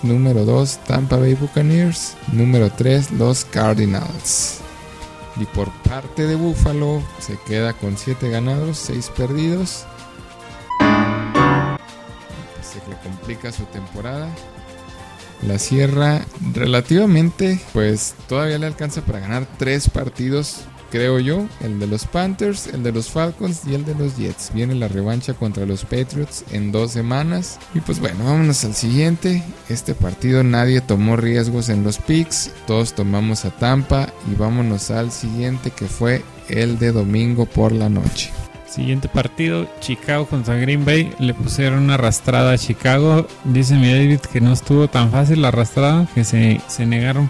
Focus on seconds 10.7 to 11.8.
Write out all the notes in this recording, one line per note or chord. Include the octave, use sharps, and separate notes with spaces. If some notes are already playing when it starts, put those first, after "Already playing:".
Already playing: B5
A2 G#3 D4
E2 C#3 F#3 B3 D4 C#6